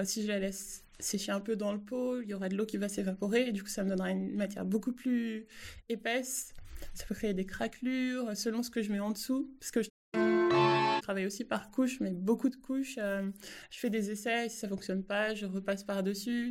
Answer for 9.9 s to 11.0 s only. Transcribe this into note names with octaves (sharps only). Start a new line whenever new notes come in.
A3 F4
C#3 E5 G#5 A5 C#6 E7